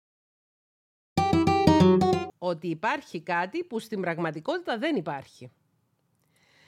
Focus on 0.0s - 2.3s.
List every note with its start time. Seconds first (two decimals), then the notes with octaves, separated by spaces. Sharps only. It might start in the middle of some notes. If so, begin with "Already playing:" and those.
1.17 G4
1.33 E4
1.47 G4
1.67 D#4
1.80 F#3
2.01 F#4
2.13 F4